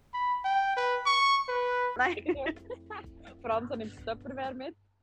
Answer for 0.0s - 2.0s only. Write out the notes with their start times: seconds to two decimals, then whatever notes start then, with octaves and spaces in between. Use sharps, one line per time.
0.14 B5
0.44 G5
0.76 B4
1.06 C#6
1.49 B4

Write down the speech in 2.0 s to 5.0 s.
Nein. Vor allem so nimmst du Tupperware mit,